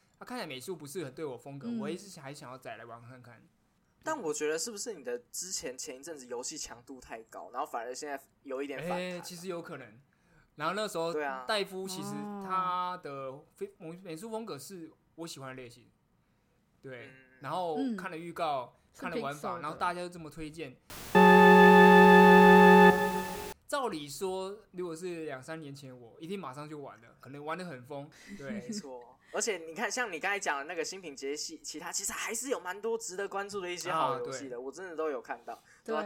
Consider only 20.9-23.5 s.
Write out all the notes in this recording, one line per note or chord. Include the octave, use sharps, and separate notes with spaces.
F#3 G#4 A5